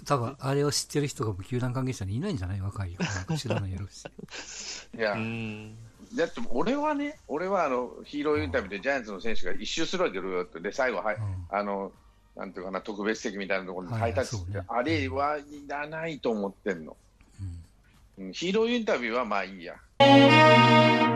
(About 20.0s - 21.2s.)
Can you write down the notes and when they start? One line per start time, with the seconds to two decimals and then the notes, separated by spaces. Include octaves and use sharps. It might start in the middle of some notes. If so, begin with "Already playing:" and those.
Already playing: B2 A#3 C#4
20.29 D#4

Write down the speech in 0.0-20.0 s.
多分あれを知ってる人が球団関係者にいないんじゃない？若い子なんか知らないやろうし。いや、うん。だって俺はね、俺はあのヒーローインタビューでジャイアンツの選手が一周するわけよって、で、最後、はい、うんあの、なんていうかな、特別席みたいなところにはいハイタッチって、そうねあれはいらないと思ってんの。うんうんヒーローインタビューはまあいいや。